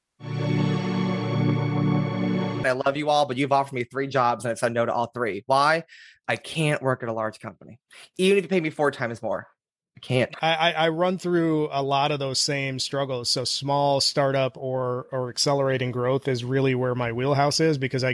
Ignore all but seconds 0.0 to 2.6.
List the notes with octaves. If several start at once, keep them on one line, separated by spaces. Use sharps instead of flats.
A#2 D3 F#3 D4 C#6